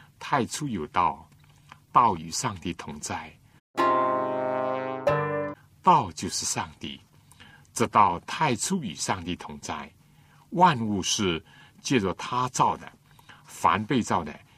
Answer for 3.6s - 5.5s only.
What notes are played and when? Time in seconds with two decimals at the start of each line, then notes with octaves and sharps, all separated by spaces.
3.78 G#2 C3 C#4 F4 D#5 A#5
5.07 G2 D3 A#4 D5